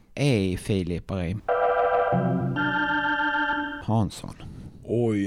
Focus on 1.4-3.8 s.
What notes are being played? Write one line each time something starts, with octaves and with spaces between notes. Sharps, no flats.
B4 D5 E5 F5 G5
C3 F3 F#3
D4 A5 F6 G6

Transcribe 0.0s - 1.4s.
är Filip Rahim